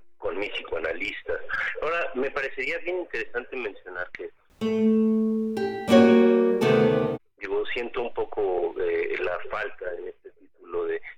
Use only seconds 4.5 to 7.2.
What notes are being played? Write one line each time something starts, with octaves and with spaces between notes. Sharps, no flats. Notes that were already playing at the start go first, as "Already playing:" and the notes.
A3
G4
G3 A#3 B3 F#4 C#5
D2 C3 D#3 B3 A4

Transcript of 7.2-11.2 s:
digo, siento un poco de la falta en este título de